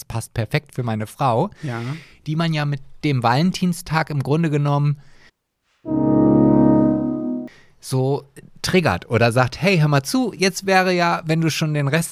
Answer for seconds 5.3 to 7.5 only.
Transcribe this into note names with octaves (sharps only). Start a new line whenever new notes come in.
C#2 A#2 B3 D#4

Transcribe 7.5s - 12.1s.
so triggert oder sagt, hey, hör mal zu, jetzt wäre ja, wenn du schon den Rest